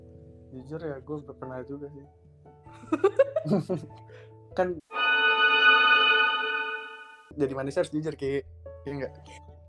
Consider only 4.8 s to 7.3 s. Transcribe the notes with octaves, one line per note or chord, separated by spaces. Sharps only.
A4 D#6 F#6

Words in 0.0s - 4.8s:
jujur ya gue pernah juga sih kan